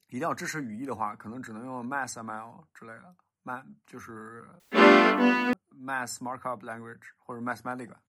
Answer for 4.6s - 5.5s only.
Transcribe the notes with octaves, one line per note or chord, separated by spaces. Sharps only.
G3 A3 B3 D4 F4
B3